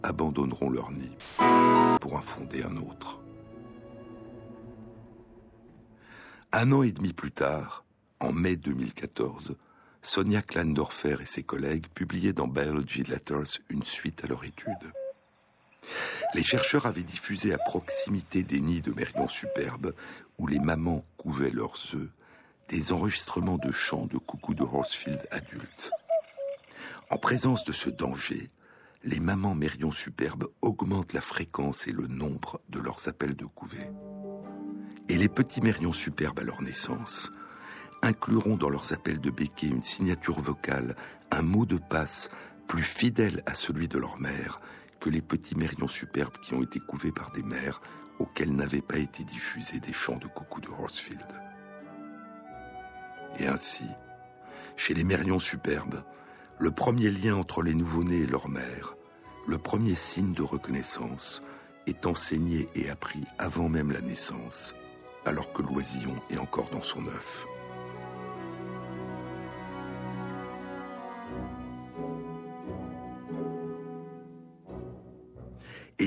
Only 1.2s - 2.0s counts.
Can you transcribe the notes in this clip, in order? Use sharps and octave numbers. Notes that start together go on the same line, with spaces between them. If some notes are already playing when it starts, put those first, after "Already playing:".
B2 G#3 B3 E4 B5
A#5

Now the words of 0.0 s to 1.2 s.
abandonneront leur nid